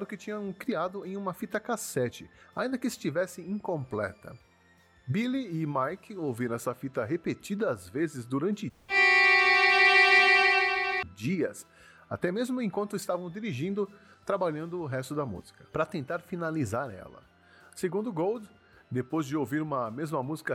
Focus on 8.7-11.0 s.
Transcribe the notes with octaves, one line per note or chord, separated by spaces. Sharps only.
F#4 G4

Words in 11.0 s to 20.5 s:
dias, até mesmo enquanto estavam dirigindo, trabalhando o resto da música, para tentar finalizar ela. Segundo Gold, depois de ouvir uma mesma música